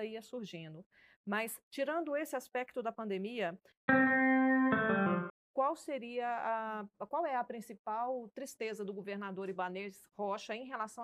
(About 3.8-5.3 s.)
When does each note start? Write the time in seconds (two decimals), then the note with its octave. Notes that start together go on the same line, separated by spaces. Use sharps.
3.89 C4
4.07 C4
4.72 A3
4.89 G3
5.06 F3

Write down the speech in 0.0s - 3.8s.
ia surgindo. Mas, tirando esse aspecto da pandemia,